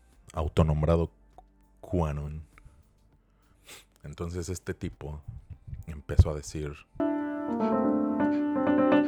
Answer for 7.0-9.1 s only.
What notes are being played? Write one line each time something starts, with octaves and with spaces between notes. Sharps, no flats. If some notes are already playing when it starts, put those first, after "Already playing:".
Already playing: D4 E4
A#3
A3
C4
D4
D4
C4
D4
C4
D4